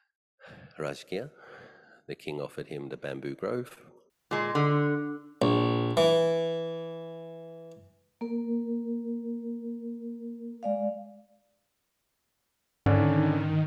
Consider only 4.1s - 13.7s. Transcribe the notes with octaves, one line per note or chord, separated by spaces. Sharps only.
A#2 G#3
D3
A#1
E3
A#3 A#4
G#3 D5 F5
G#2 D3 D#3 C#4 D4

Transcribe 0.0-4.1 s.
Rajgir. The king offered him the bamboo grove,